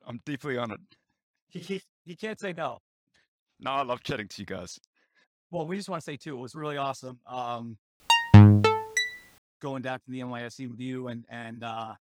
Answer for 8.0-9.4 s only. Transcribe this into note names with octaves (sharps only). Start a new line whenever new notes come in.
A#5
G#2
A4
B6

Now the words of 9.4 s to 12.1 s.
going down to the NYSE with you and and uh,